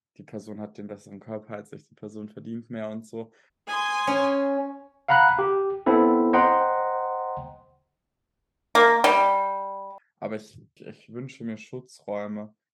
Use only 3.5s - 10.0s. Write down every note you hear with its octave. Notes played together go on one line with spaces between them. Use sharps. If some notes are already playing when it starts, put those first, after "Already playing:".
G#5 C6 D#6
C#4
F5 F#5 A#5 B5 F#6
G4
B3 C4 E4 A4
C5 D#5 F#5 G5 A#5 C6
A#3
G3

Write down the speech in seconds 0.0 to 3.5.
die Person hat den besseren Körper als ich, die Person verdient mehr und so.